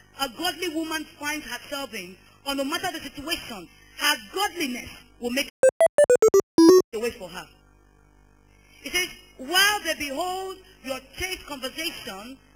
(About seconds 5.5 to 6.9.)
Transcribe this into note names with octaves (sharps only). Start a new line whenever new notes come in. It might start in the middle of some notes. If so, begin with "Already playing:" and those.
C5
E5
D5
B4
A4
G4
E4
F#4